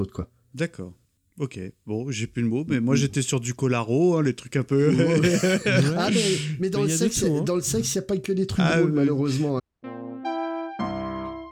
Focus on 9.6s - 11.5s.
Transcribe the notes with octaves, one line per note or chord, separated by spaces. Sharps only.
A#2 C4
E4 G5
C2 G2 E4 C6